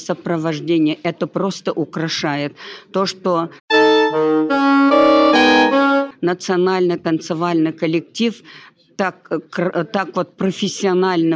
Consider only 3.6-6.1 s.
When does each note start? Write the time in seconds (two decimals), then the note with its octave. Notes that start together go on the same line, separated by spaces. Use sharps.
3.71 D#4 A4 A5
4.12 D#3
4.50 C#4
4.89 C#4 D#4 A#4 C#5 D5
5.31 G#3 B3 D#4 A#4 G5 G#5
5.70 C#4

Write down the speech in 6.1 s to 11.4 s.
национальный танцевальный коллектив так, так вот профессионально